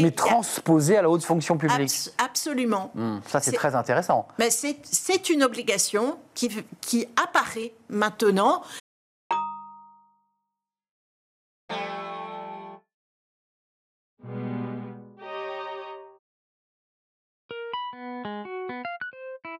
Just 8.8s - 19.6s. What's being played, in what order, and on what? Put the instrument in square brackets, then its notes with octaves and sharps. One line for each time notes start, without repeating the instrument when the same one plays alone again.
[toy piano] A#5 D#6
[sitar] F3 G3 A3
[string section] B2 G3 G#3 B3
G4 C#5 D#5 A#5
[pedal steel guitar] A#4
B5
B3
G#3
F#4
B3
F5
F#6
C5
E4